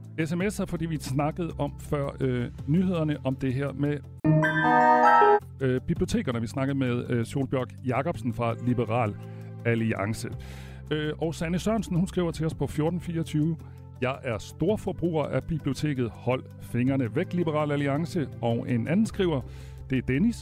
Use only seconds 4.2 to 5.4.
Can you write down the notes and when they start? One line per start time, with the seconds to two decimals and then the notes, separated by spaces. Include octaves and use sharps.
4.25 D#3 D#4
4.43 B5 G6 A6
4.63 B3 D#4 A5
4.80 A#5
5.03 E5 G#5 A#5 E6 G6
5.21 G#4 B4